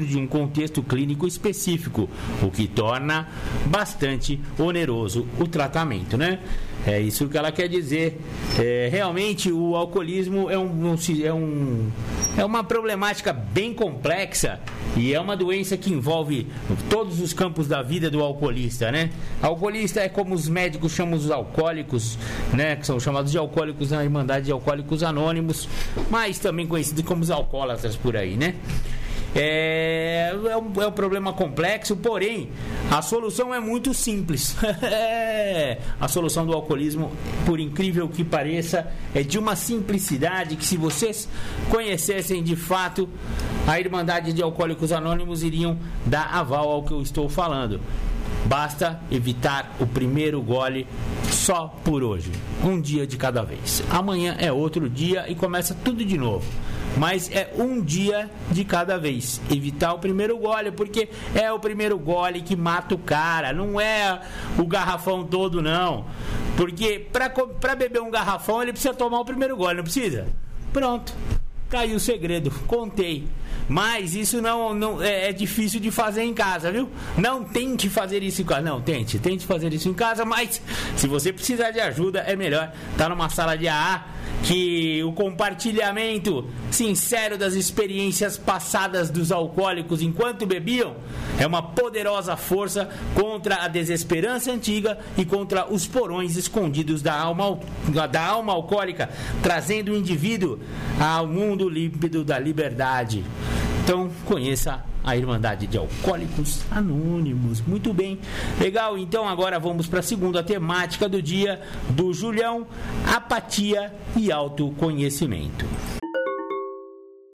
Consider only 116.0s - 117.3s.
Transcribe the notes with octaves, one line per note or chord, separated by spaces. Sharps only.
E4
C5
G4
E4
G4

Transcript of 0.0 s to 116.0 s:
de um contexto clínico específico, o que torna bastante oneroso o tratamento, né? É isso que ela quer dizer. É, realmente o alcoolismo é, um, é, um, é uma problemática bem complexa e é uma doença que envolve todos os campos da vida do alcoolista, né? Alcoolista é como os médicos chamam os alcoólicos, né? Que são chamados de alcoólicos na Irmandade de Alcoólicos Anônimos, mas também conhecidos como os alcoólatras por aí, né? É, é, um, é um problema complexo, porém, a solução é muito simples. A solução do alcoolismo, por incrível que pareça, é de uma simplicidade que, se vocês conhecessem de fato a Irmandade de Alcoólicos Anônimos, iriam dar aval ao que eu estou falando. Basta evitar o primeiro gole só por hoje. Um dia de cada vez. Amanhã é outro dia e começa tudo de novo. Mas é um dia de cada vez. Evitar o primeiro gole, porque é o primeiro gole que mata o cara. Não é o garrafão todo, não. Porque para beber um garrafão, ele precisa tomar o primeiro gole, não precisa? Pronto. Aí o segredo, contei. Mas isso não, não é, é, difícil de fazer em casa, viu? Não tente fazer isso em casa. Não, tente, tente fazer isso em casa, mas se você precisar de ajuda, é melhor estar tá numa sala de AA que o compartilhamento sincero das experiências passadas dos alcoólicos enquanto bebiam é uma poderosa força contra a desesperança antiga e contra os porões escondidos da alma, da alma alcoólica, trazendo o indivíduo ao mundo límpido da liberdade. Então, conheça a Irmandade de Alcoólicos Anônimos. Muito bem. Legal, então agora vamos para a segunda temática do dia do Julião: apatia e autoconhecimento.